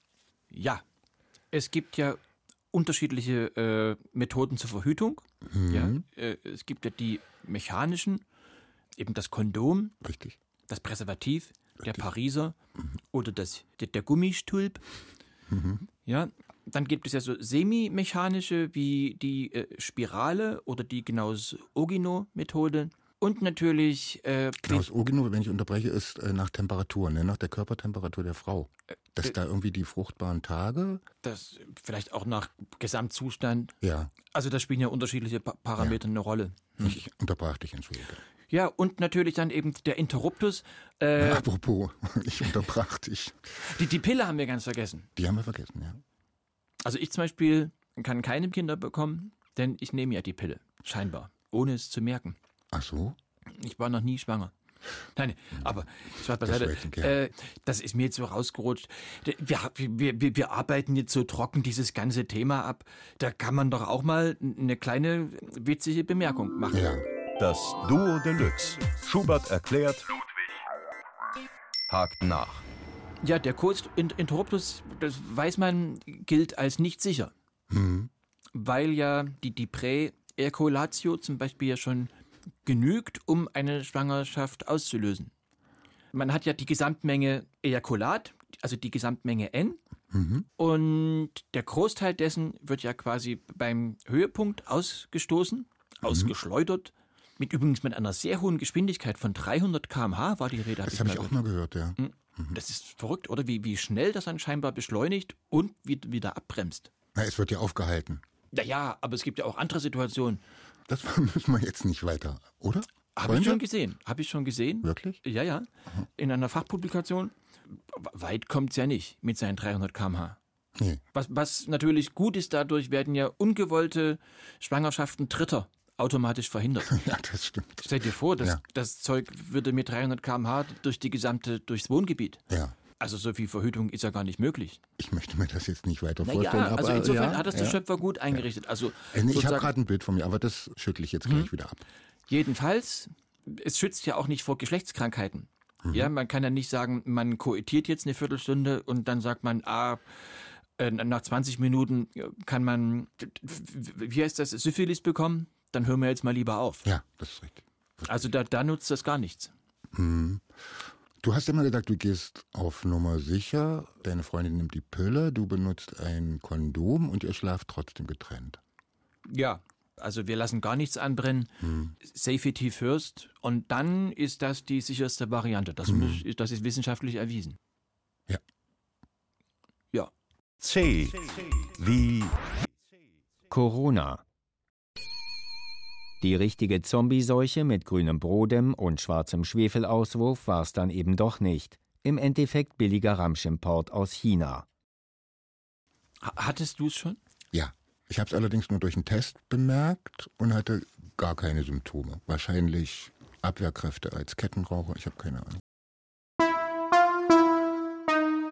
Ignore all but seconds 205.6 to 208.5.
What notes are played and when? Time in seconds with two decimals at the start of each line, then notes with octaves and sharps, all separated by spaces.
206.40 E4
206.92 F4
207.30 E4
208.08 D#4